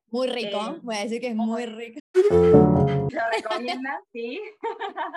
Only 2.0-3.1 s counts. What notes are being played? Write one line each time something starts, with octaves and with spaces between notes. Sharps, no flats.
F#4
G#4
F2 A4
D3 F#3 A3
C#3